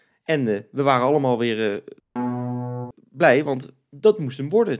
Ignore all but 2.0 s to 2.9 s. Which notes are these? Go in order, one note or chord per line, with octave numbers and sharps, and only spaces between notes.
B2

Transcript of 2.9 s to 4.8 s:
blij, want dat moest hem worden.